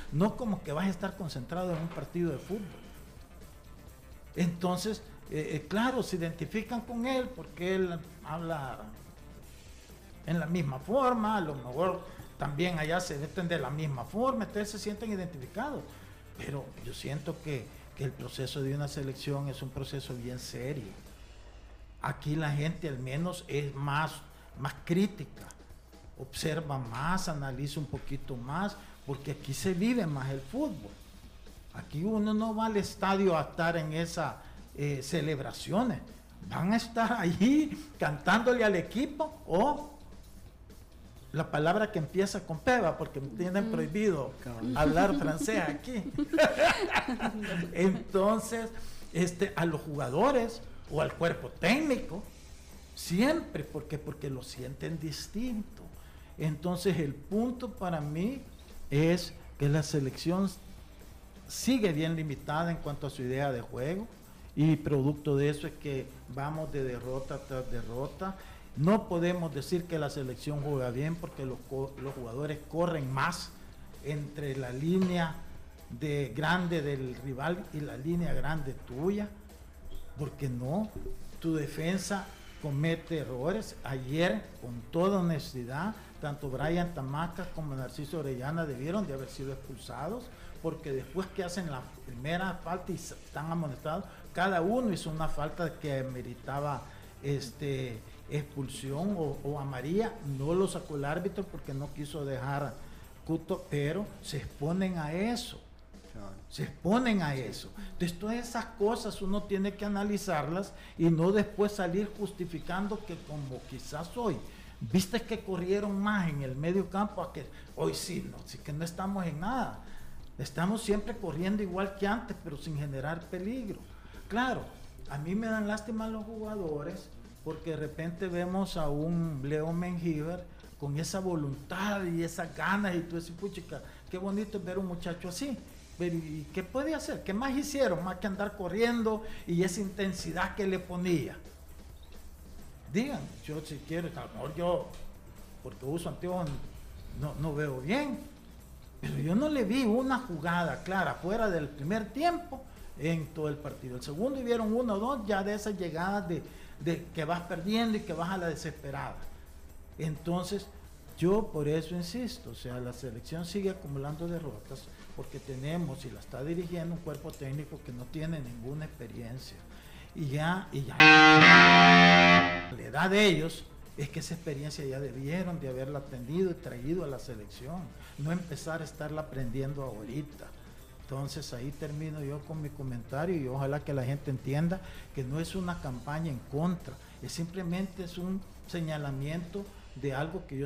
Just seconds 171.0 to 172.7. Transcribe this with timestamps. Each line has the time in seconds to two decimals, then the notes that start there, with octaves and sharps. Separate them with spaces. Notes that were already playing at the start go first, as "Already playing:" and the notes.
Already playing: D#3
171.41 F2